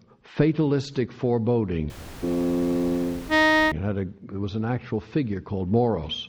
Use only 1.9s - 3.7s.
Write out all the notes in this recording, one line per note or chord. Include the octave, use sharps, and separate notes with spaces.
F2
D#4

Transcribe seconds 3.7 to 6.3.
It, had a, it was an actual figure called Moros.